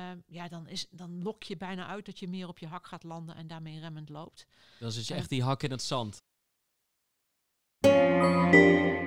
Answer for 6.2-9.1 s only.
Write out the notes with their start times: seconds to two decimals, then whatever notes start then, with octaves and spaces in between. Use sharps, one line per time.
7.84 F2 F3 C#4
8.20 C#5 B5 D#6
8.53 D4 G4 A#4 B6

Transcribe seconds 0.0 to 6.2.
ja, dan, is, dan lok je bijna uit dat je meer op je hak gaat landen en daarmee remmend loopt. Dan zit je En- echt die hak in het zand.